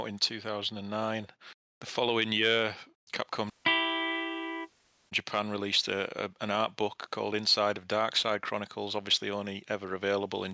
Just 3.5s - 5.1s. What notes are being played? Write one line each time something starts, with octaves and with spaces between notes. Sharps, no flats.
E4 G4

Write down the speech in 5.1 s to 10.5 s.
Japan released a, a, an art book called Inside of Dark Side Chronicles, obviously only ever available in